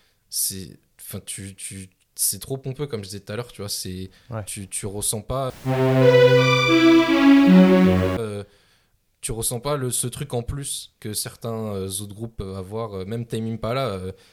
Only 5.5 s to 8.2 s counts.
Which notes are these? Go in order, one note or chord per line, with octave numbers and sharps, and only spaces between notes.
C3
B4
D6
E4
C#4
F#3
F#2